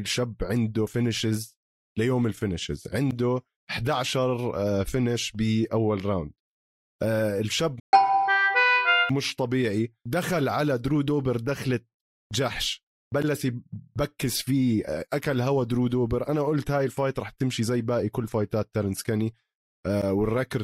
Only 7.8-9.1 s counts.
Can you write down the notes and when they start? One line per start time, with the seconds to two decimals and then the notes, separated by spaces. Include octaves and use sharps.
7.93 G5 A5 B5
8.28 G4
8.55 B4
8.86 F5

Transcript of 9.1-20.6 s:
مش طبيعي. دخل على درو دوبر دخلت جحش. بلش يبكس فيه آه، أكل هوا درو دوبر. أنا قلت هاي ال fight رح تمشي زي باقي كل فايتات ترنس ماكيني آه، وال record